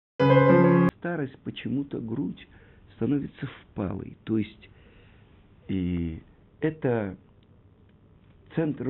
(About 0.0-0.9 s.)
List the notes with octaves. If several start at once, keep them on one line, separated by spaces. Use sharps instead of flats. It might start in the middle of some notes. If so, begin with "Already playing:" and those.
C#3 B4
C5
B4
F3 C5
C#5